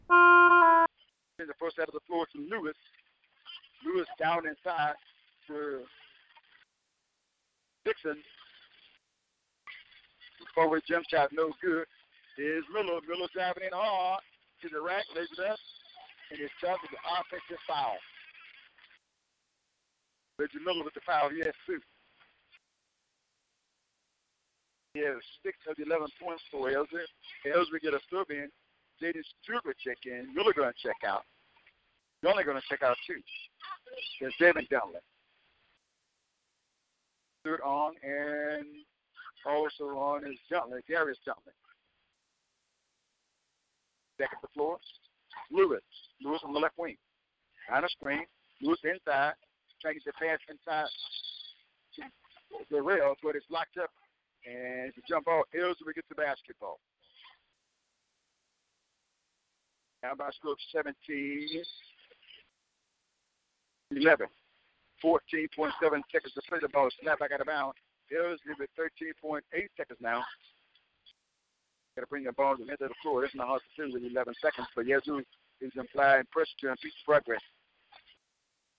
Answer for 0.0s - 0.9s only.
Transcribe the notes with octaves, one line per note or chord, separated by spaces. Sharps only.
F4
F4
E4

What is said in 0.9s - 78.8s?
In the first side of the floor to Lewis. Lewis down inside for Dixon. The forward jump shot, no good. Is Miller. Miller driving in hard to the rack, lays it up, and it's charged with the offensive foul. Reggie Miller with the foul. He has two. He has six of the 11 points for Ellsworth. Ellsworth get a sub in. Stewart check in. Miller going to check out. You're only going to check out two. There's Devin Dunlap. Stewart on and Also on is Duntley, Darius Duntley. Back at the floor. Lewis. Lewis on the left wing. On the screen. Lewis inside. Trying to get the pass inside the rails, but it's locked up. And the jump ball, Ellsworth get the basketball. By score of 17, 11. 14.7 seconds to play the ball. Snap back out of bounds. Ellsworth with 13.8 seconds now. Got to bring the ball to the end of the floor. It's not hard to do with 11 seconds, but Yazoo is implying pressure to impede progress.